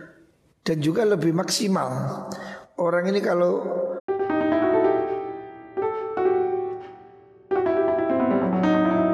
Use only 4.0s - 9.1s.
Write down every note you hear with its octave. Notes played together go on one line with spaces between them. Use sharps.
G4
G4
D#4
D#4
E4
F#4
A4
G4
G4
A4
F#4
G4
G4
F#4
E4
G4
E4
E4
C4
B3
G3
F#3
F#3
D#4
D#4
E4
D#4
E4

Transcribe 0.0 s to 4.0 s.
Dan juga lebih maksimal. Orang ini kalau